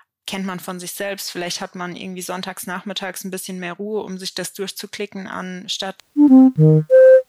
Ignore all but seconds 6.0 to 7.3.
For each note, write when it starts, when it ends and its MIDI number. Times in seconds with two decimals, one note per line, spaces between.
6.17 6.29 62
6.29 6.47 60
6.57 6.78 51
6.91 7.15 72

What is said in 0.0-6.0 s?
kennt man von sich selbst. Vielleicht hat man irgendwie sonntags nachmittags ein bisschen mehr Ruhe, um sich das durchzuklicken, anstatt